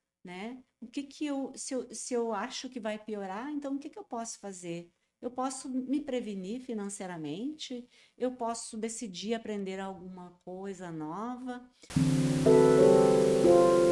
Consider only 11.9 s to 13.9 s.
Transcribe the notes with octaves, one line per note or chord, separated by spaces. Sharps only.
D3 E3 F#3 C4 D4
F#3 C4 F#4 A4 B4 E5
G3 G4 A4 C5 C#5
F4 C5